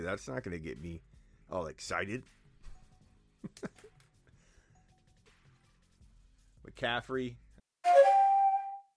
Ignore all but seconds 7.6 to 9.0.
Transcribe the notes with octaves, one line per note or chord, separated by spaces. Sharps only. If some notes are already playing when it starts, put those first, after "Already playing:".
F5
C#5
G5